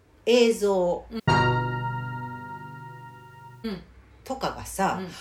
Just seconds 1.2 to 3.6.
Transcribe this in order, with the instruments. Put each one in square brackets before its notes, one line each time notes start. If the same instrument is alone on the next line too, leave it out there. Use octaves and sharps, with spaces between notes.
[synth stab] G1 B2 A#5 F6